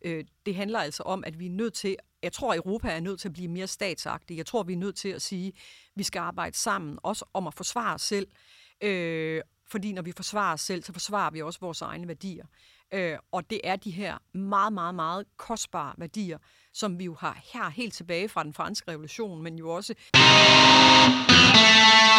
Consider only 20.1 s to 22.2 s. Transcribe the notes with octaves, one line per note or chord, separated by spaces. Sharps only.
C3 D#4
F2 B3
A3